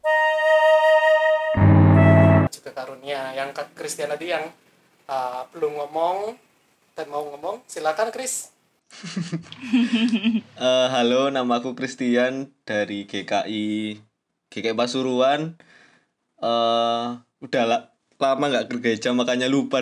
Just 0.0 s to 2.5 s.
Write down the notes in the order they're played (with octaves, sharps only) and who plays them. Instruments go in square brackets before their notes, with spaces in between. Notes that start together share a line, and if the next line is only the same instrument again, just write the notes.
[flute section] D#5 A#5
[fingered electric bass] G2 D#3
[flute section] E5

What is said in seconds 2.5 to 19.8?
juga Karunia yang Christian tadi yang uh, belum ngomong dan mau ngomong silakan Chris Eh, halo, nama aku Christian dari GKI GKI Pasuruan. Eh, udah la- lama nggak ke gereja makanya lupa